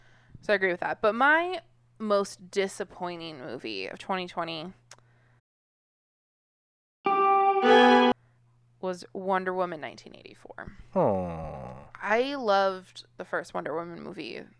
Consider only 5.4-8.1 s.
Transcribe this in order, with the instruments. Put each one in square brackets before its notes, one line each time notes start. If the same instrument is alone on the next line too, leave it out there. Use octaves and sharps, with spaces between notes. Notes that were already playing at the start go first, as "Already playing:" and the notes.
[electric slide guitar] G4
[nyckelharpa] B3 [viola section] A4 B4 G#5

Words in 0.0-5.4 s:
So I agree with that. But my most disappointing movie of 2020